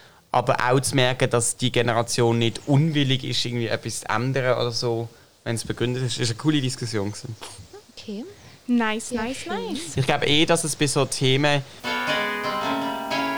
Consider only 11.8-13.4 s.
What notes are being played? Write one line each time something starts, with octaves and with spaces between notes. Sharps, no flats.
B3 F#4 A4 C#5 F5 G5
G#3 F#4 G#4 D5 D#5
G3 G#3 C4
C#3 A3 A#3
G3
C#3 E4 C#5 F5 G5 G#5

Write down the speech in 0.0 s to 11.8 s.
Aber auch zu merken, dass die Generation nicht unwillig ist, irgendwie etwas zu ändern oder so, wenn es begründet ist. Das war eine coole Diskussion. Gewesen. Okay. Nice, nice, nice. Ich glaube eh, dass es bei so Themen